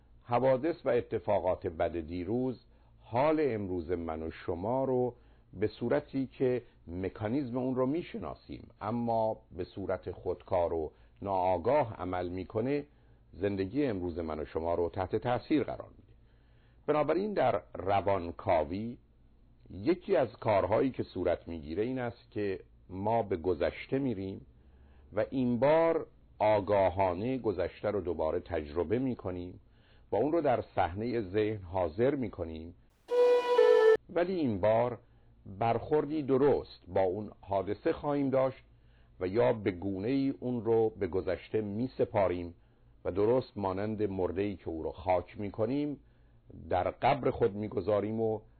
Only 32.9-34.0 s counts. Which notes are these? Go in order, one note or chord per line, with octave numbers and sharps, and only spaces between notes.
B4
A4